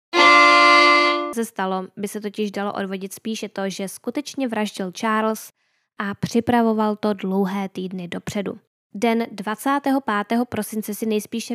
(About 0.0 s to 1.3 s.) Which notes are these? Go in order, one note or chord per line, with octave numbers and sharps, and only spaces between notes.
D4 F4